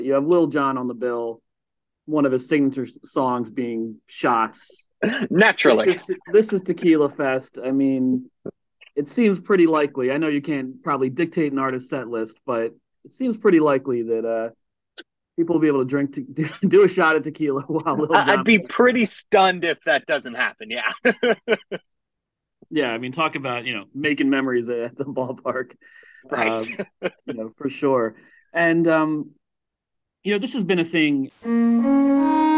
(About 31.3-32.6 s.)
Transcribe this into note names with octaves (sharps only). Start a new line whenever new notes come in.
A#3
C#4
D#4